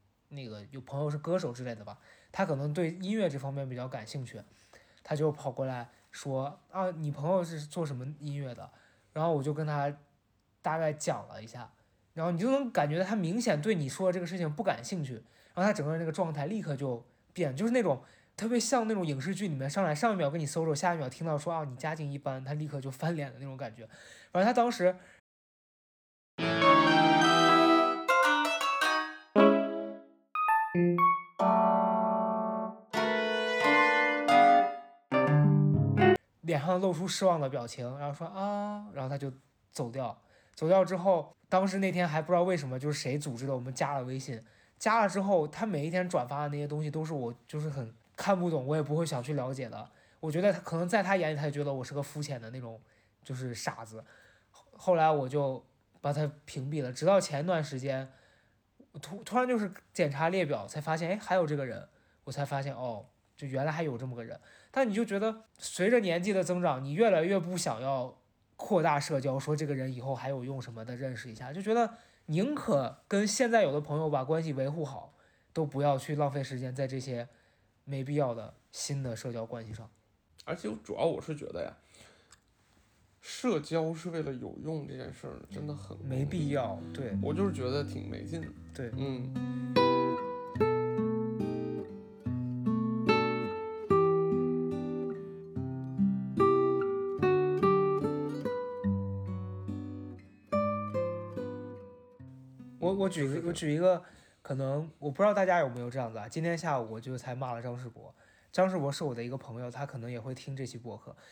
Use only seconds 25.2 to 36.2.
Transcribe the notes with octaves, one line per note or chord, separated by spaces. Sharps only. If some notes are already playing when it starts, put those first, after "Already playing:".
F#2 A2 E3
D2 D#4 C#5
G5
G3 B3 E5 G6
E4
C5 F5
D4 A#5 F#6
E5
C#5 E6
D#4 F#4 F#5 G#5
G#3 C#4 E4
D#6
A5
F3
C#6
F#3 G3 A3 D5
A3 F#4 A#4 B4
A#3 D4 A5 C6
G3 B3 G#4 F5
C3 D5
D3
G3
G#2 C#3
G#3 F4 F#4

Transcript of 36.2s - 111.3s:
脸上露出失望的表情，然后说啊，然后他就走掉。走掉之后，当时那天还不知道为什么，就是谁组织的，我们加了微信。加了之后，他每一天转发的那些东西都是我就是很看不懂，我也不会想去了解的。我觉得他可能在他眼里，他就觉得我是个肤浅的那种，就是傻子。后来我就把他屏蔽了。直到前段时间，突突然就是检查列表才发现，哎，还有这个人，我才发现哦，就原来还有这么个人。但你就觉得随着年纪的增长，你越来越不想要扩大社交，说这个人以后还有用什么的，认识一下，就觉得。宁可跟现在有的朋友把关系维护好，都不要去浪费时间在这些没必要的新的社交关系上。而且我主要我是觉得呀，社交是为了有用这件事儿，真的很没必要。对我就是觉得挺没劲的。对，嗯。我我举个我举一个，可能我不知道大家有没有这样子啊。今天下午我就才骂了张世博，张世博是我的一个朋友，他可能也会听这期播客，